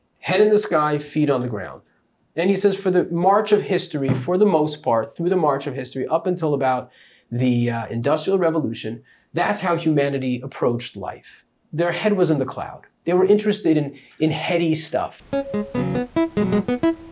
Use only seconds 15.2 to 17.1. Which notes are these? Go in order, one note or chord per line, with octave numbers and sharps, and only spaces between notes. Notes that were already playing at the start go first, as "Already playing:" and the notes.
C#4
G#3
E2 C#3 F#3 B3
B3
E4
E2 B2 F#3 G#3
G#3
B3
E4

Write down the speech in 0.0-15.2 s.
head in the sky, feet on the ground. And he says for the march of history, for the most part, through the march of history, up until about the uh, Industrial Revolution, that's how humanity approached life. Their head was in the cloud. They were interested in, in heady stuff.